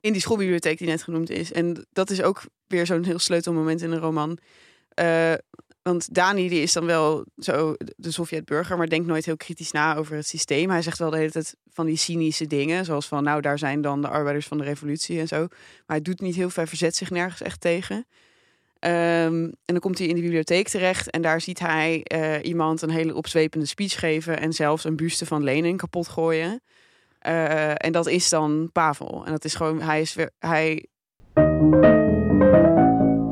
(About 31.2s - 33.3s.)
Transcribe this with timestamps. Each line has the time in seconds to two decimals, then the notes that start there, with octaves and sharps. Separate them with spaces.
31.37 D#2 D#5
31.60 D#3
31.73 C5
31.83 A3 D#5
32.07 E1
32.30 G2
32.41 C5
32.53 E3 D#5
32.64 E5
32.77 A1 F#5
33.00 A1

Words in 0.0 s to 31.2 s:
In die schoolbibliotheek die net genoemd is. En dat is ook weer zo'n heel sleutelmoment in een roman. Uh, want Dani die is dan wel zo de Sovjetburger, maar denkt nooit heel kritisch na over het systeem. Hij zegt wel de hele tijd van die cynische dingen, zoals van nou daar zijn dan de arbeiders van de revolutie en zo. Maar hij doet niet heel veel, verzet zich nergens echt tegen. Um, en dan komt hij in de bibliotheek terecht en daar ziet hij uh, iemand een hele opzwepende speech geven en zelfs een buste van Lenin kapot gooien. Uh, en dat is dan Pavel. En dat is gewoon, hij is hij,